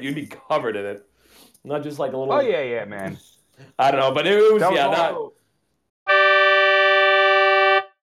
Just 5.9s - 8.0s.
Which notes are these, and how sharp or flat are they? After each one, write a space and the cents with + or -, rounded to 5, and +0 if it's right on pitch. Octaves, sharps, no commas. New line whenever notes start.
G4 -25 D5 +5